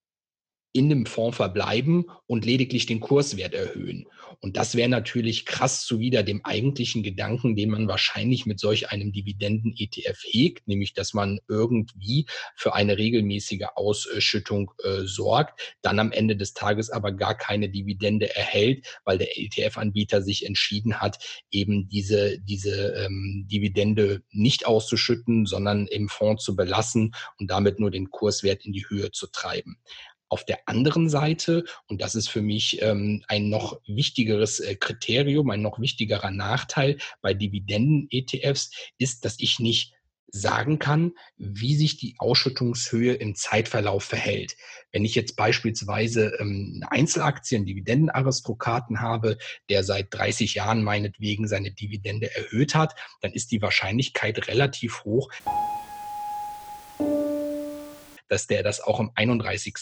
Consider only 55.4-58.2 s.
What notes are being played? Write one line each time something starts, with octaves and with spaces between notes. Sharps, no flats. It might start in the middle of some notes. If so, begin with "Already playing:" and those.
G#5
D4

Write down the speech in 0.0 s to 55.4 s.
in dem Fonds verbleiben und lediglich den Kurswert erhöhen. Und das wäre natürlich krass zuwider dem eigentlichen Gedanken, den man wahrscheinlich mit solch einem Dividenden-ETF hegt, nämlich dass man irgendwie für eine regelmäßige Ausschüttung äh, sorgt, dann am Ende des Tages aber gar keine Dividende erhält, weil der ETF-Anbieter sich entschieden hat, eben diese, diese ähm, Dividende nicht auszuschütten, sondern im Fonds zu belassen und damit nur den Kurswert in die Höhe zu treiben. Auf der anderen Seite, und das ist für mich ähm, ein noch wichtigeres äh, Kriterium, ein noch wichtigerer Nachteil bei Dividenden-ETFs, ist, dass ich nicht sagen kann, wie sich die Ausschüttungshöhe im Zeitverlauf verhält. Wenn ich jetzt beispielsweise ähm, eine Einzelaktie, einen Dividendenaristokraten habe, der seit 30 Jahren meinetwegen seine Dividende erhöht hat, dann ist die Wahrscheinlichkeit relativ hoch,